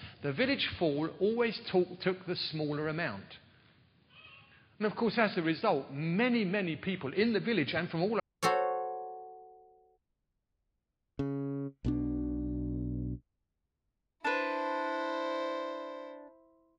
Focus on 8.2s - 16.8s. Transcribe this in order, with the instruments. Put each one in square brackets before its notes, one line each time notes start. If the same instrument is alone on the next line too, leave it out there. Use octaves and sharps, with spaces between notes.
[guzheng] F#4 A4 C5 C#5
[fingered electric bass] C#3
B1 B2 D4
[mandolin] D4 B4 [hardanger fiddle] E4 C5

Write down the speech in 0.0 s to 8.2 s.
the village fool always talk, took the smaller amount. And of course, as a result, many, many people in the village and from all